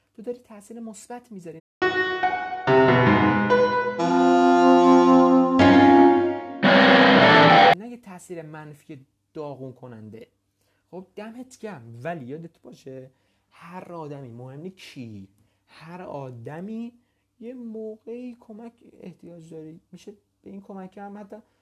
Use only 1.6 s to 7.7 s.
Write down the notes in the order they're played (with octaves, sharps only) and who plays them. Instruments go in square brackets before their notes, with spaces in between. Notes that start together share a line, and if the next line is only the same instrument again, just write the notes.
[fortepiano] F#4
F#5
C3
B2
G#2
B4
[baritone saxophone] F3 [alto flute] C4
[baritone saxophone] A#3 [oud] C#4 D#4 F4
[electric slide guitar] F#3 A3 A#3 C4 B4 C#5
A#2 E3 D4 E4 A4
B4 F5 G5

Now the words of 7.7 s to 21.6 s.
نه یه تاثیر منفی داغون کننده خب دمت کم ولی یادت باشه هر آدمی مهم کی هر آدمی یه موقعی کمک احتیاج داری میشه به این کمک هم حتی